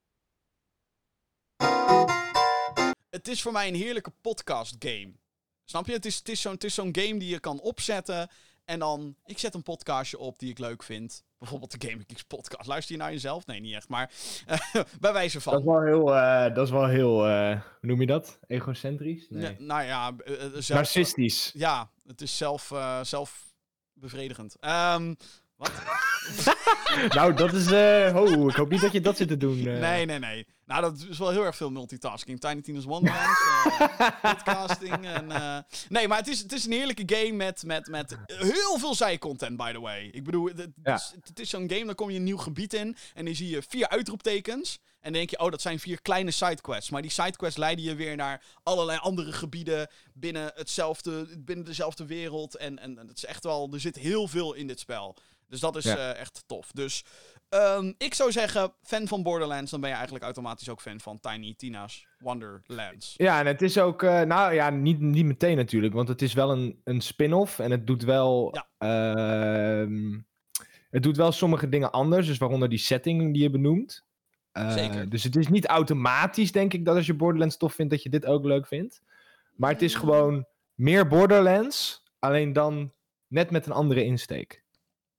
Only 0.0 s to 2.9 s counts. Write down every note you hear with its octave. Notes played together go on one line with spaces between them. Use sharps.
B3 C#4 D#4 F4 A#4
E3 G#3 B3 F#4
F4 F5 A#5
A#4 C5 D5 F#5 A5 B5
C4 D#4 F4 A4 C#5 F5